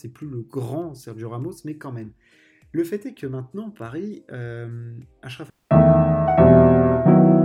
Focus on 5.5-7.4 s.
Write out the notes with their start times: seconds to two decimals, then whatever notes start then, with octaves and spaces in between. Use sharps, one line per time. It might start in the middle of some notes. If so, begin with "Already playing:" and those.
5.71 E2 D#3 A3 E5
6.28 F#5
6.38 E2 B2 G3 C4 E5
7.05 D#3 F#3 B3 E4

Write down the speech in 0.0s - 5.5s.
c'est plus le grand Sergio Ramos, mais quand même. Le fait est que maintenant, Paris, euh, Ashraf